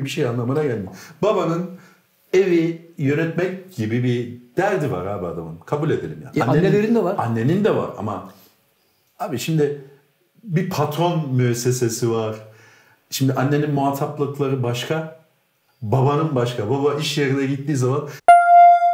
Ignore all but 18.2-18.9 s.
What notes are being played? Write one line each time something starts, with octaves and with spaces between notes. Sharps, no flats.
F5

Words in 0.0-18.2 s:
bir şey anlamına gelmiyor. Babanın evi yönetmek gibi bir derdi var abi adamın. Kabul edelim yani. E, annelerin de var. Annenin de var ama abi şimdi bir patron müessesesi var. Şimdi annenin muhataplıkları başka, babanın başka. Baba iş yerine gittiği zaman